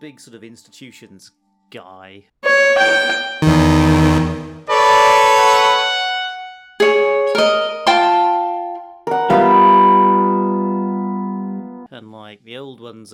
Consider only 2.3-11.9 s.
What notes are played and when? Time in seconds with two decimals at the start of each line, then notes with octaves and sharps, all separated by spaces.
2.45 C#5
2.78 G5
3.42 E2 D#3
4.70 A4 B4 C#5 D5
5.39 F#5
6.80 G#4 C#5
7.35 A#4 D#5
7.87 F4 G5 A5 C6
9.07 A#4 F#5
9.30 G3 B3 F4 E5 F5